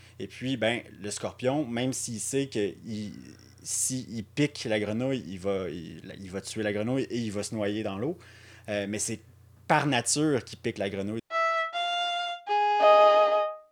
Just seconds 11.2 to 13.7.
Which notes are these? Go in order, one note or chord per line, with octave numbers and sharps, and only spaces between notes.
E5
F5
G#4
D#5